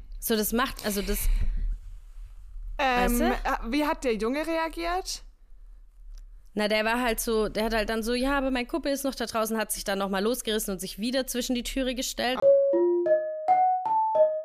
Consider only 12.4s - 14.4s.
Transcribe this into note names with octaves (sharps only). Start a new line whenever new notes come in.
C#5
F4
D#5
F#5
A5
D#5